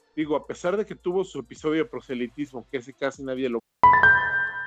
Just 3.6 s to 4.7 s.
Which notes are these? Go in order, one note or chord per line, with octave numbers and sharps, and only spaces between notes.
B5
A6
G6